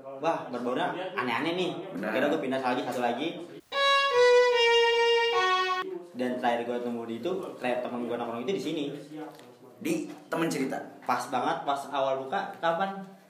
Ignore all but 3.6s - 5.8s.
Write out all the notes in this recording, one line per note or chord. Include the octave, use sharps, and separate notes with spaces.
C#5
B4
A#4
A#4
F#4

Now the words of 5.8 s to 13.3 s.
dan terakhir gua temu di itu terakhir temen gua nongkrong itu di sini Di temen cerita. pas banget pas awal buka kapan